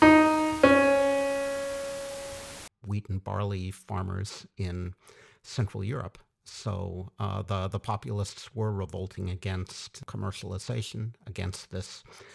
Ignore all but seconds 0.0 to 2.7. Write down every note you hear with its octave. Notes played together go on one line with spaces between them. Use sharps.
D#4
C#4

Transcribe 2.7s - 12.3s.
wheat and barley farmers in Central Europe. So uh, the the populists were revolting against commercialization, against this